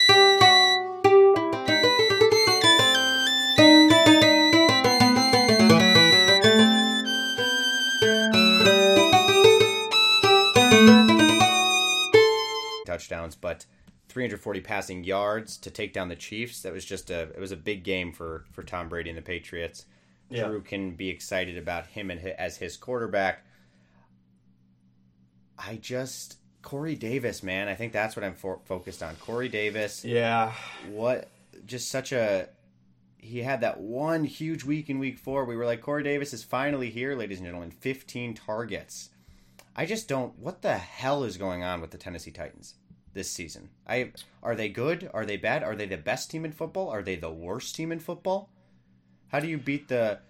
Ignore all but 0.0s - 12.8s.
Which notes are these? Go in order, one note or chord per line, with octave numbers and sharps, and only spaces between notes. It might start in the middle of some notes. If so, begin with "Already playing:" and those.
Already playing: B6
G4
F#4 B6
G4
E4
C4
D#4 B6
B4
A4
G4
A4
A4 C7
F#4
E4 A6
C4
G6
A6
D#4 B6
E4 A6
D#4
D#4 B6
E4
C4
B3 C7
B3
C4 C7
B3
A3
F#3
E3
F#3 B6
E3
F#3
G3
A3 A6
C4
G6
B3 G6
A3
F#3 E6
A3
G3 D#6
E4
F#4
G4
A4
A4
E6
G4 E6
B3 D#6
A3
B3 E6
E4
D#4 D#6
E4
F#4
A4 C6